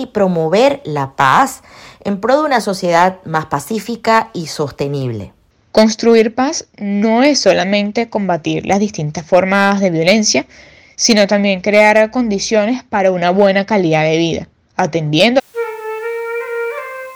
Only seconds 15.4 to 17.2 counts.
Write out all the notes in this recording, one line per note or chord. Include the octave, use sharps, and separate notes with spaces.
A#4
A4
A4
A#4
C5
A#4
D5
C5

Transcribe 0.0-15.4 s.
y promover la paz en pro de una sociedad más pacífica y sostenible. Construir paz no es solamente combatir las distintas formas de violencia, sino también crear condiciones para una buena calidad de vida, atendiendo